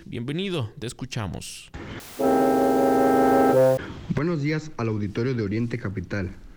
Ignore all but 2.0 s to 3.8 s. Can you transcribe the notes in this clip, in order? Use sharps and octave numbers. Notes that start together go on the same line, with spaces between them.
D#2 A2 C#3 C4
C3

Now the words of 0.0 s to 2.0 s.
Bienvenido, te escuchamos.